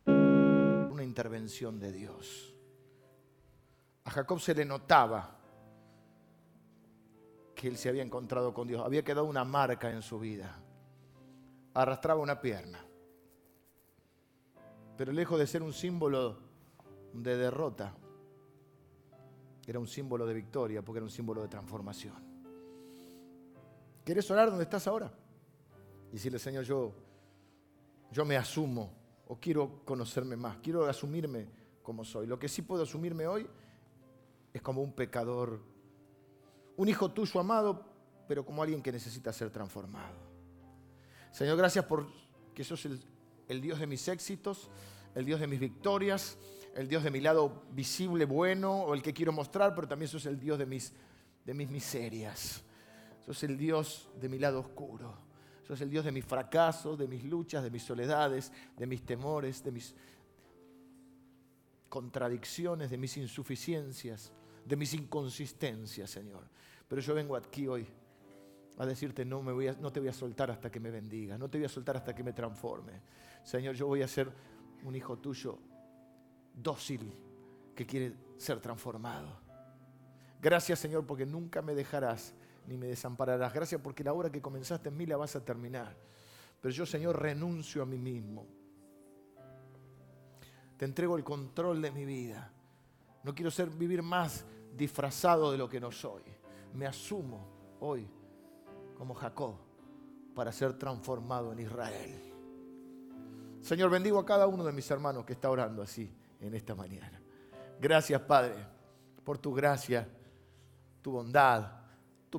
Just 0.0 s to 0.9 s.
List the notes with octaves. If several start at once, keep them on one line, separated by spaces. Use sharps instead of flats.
C#2 D#3 G#3 C#4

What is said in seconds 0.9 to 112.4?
una intervención de Dios. A Jacob se le notaba que él se había encontrado con Dios, había quedado una marca en su vida, arrastraba una pierna, pero lejos de ser un símbolo de derrota, era un símbolo de victoria, porque era un símbolo de transformación. ¿Quieres orar donde estás ahora? Y decirle, Señor, yo, yo me asumo o quiero conocerme más, quiero asumirme como soy. Lo que sí puedo asumirme hoy es como un pecador, un hijo tuyo amado, pero como alguien que necesita ser transformado. Señor, gracias por que sos el, el Dios de mis éxitos, el Dios de mis victorias, el Dios de mi lado visible, bueno, o el que quiero mostrar, pero también sos el Dios de mis, de mis miserias. Sos el Dios de mi lado oscuro. Sos el Dios de mis fracasos, de mis luchas, de mis soledades, de mis temores, de mis contradicciones, de mis insuficiencias, de mis inconsistencias, Señor. Pero yo vengo aquí hoy a decirte, no, me voy a, no te voy a soltar hasta que me bendiga, no te voy a soltar hasta que me transforme. Señor, yo voy a ser un hijo tuyo dócil que quiere ser transformado. Gracias, Señor, porque nunca me dejarás ni me desampararás. Gracias porque la obra que comenzaste en mí la vas a terminar. Pero yo, Señor, renuncio a mí mismo. Te entrego el control de mi vida. No quiero ser vivir más disfrazado de lo que no soy. Me asumo hoy como Jacob para ser transformado en Israel. Señor, bendigo a cada uno de mis hermanos que está orando así en esta mañana. Gracias, Padre, por tu gracia, tu bondad, tu